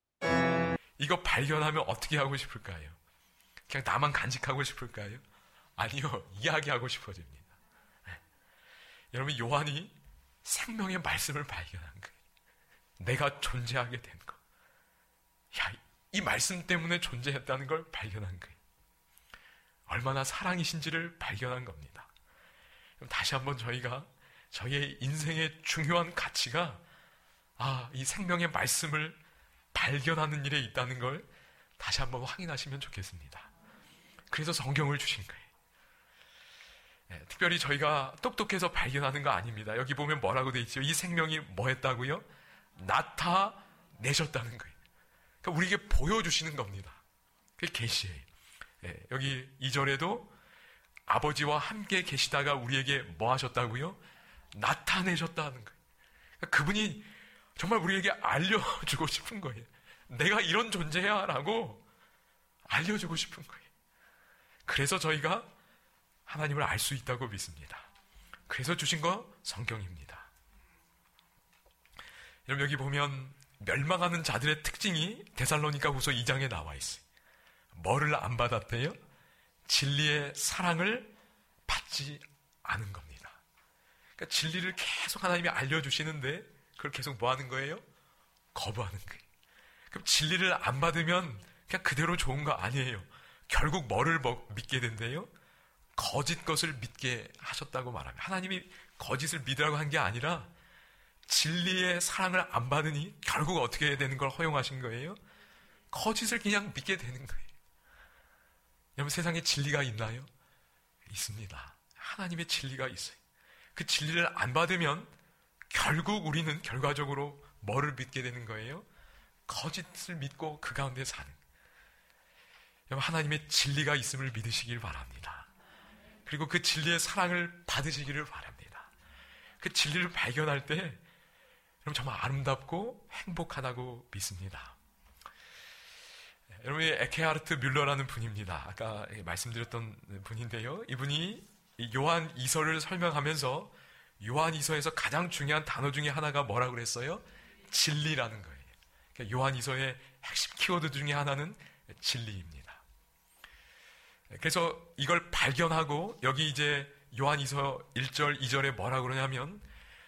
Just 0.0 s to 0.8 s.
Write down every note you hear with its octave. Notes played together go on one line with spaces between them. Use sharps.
F2 C3 E3 C#5